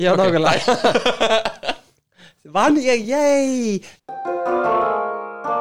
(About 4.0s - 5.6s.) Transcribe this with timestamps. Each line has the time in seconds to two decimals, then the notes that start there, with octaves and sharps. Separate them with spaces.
4.09 G5
4.25 F4 C5
4.46 B3 F4 D5 F5
4.64 A3 A#4 C#6 E6
4.81 G#3
5.44 A#3 D4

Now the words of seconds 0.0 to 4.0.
Já, Ok, nákvæmlega. Vann ég, yey